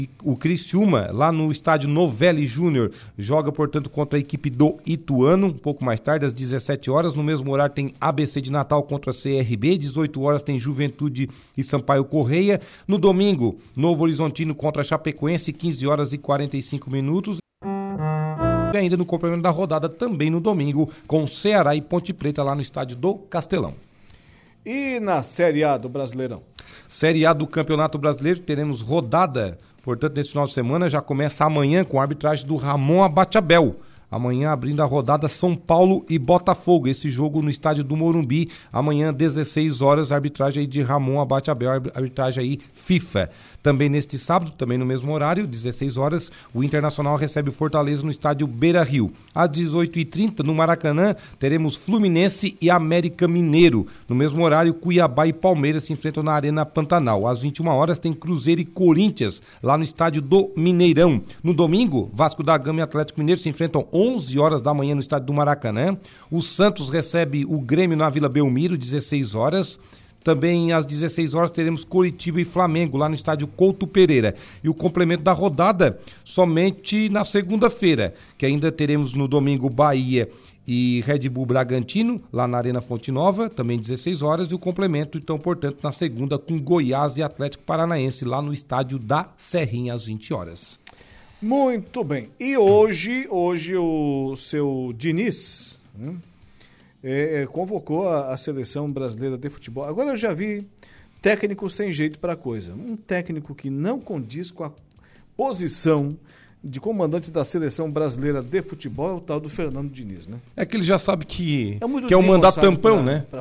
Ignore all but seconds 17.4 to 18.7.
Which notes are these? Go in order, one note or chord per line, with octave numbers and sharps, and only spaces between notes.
G3
D#3
A#1 E4